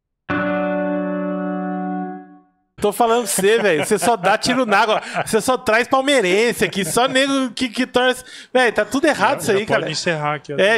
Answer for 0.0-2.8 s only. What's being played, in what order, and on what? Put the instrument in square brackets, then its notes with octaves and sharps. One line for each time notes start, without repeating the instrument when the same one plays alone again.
[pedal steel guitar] F#3 D4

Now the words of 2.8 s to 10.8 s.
tô falando pra você, velho. Você só dá tiro na água. Você só traz palmeirense aqui. Só nego que, que torce. Velho, tá tudo errado isso aí, pode cara. encerrar aqui. ó. É,